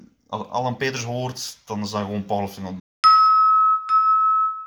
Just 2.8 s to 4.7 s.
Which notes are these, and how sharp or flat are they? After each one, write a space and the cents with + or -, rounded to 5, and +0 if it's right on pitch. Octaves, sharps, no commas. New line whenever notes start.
E6 -40
E6 -35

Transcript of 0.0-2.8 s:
Alan Peters hoort, dan is dat gewoon powerlifting